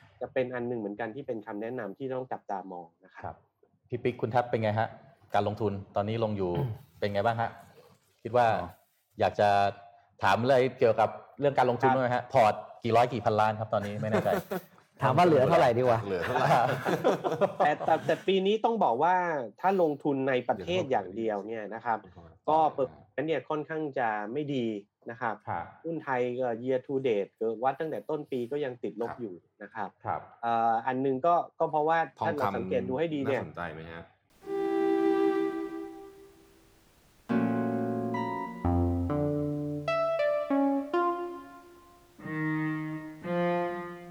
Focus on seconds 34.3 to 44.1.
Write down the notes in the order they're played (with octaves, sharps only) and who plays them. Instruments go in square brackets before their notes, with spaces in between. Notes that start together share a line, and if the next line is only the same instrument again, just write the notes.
[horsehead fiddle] E4 G4
[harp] A#2 F3 A3 C#4 F#4
A#5 B5
[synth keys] F2
D3
E5
D5
C#4
F4
[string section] D#3
F3